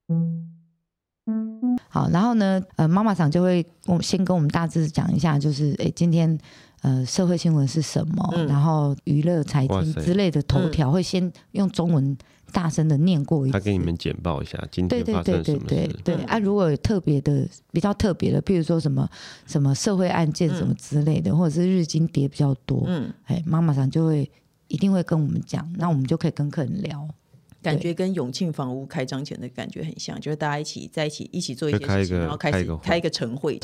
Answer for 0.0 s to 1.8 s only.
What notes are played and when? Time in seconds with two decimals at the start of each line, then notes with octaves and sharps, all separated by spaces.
0.09 E3
1.27 A3
1.62 B3